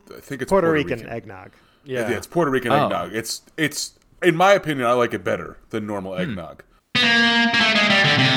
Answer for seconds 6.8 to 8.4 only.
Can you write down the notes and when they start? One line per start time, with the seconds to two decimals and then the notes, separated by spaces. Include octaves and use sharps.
6.96 B3
7.03 A#3
7.54 A#3
7.61 A3
7.75 G#3
7.90 G3
8.04 D3
8.18 C3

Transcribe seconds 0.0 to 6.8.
I think it's Puerto, Rican, eggnog. Yeah. Yeah, it's Puerto Rican Oh. eggnog. It's it's in my opinion, I like it better than normal Hmm. eggnog.